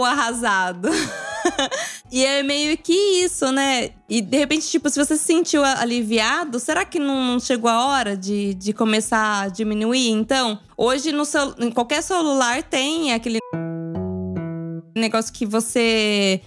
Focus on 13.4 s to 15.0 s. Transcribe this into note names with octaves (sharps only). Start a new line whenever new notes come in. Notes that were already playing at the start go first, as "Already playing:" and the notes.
Already playing: B4
E3
F#2
E3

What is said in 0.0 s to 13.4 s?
arrasado? e é meio que isso, né? E de repente, tipo, se você se sentiu aliviado, será que não chegou a hora de, de começar a diminuir? Então, hoje no cel em qualquer celular tem aquele